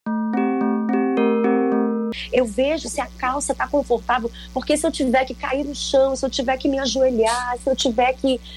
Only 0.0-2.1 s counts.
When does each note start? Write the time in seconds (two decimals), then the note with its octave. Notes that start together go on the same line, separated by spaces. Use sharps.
0.06 A3
0.33 C4 G4
0.61 A3
0.89 C4 G4
1.17 A3 A#4
1.44 C4 G4
1.72 A3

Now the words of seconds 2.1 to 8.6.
eu vejo se a calça está confortável, porque se eu tiver que cair no chão, se eu tiver que me ajoelhar, se eu tiver que